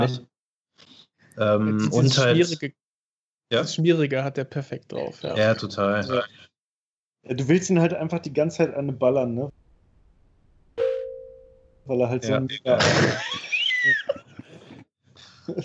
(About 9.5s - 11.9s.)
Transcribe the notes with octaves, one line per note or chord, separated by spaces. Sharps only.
A#4 C5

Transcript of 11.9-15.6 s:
Weil er halt Ja. so ein. Ja.